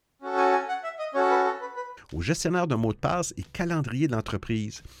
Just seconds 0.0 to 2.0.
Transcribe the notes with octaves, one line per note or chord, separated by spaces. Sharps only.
C#4 F#4 A4
G#5
G#5
F#5
E5
D#5
C#4 F#4 A4 C#5
B4
A4
B4
B4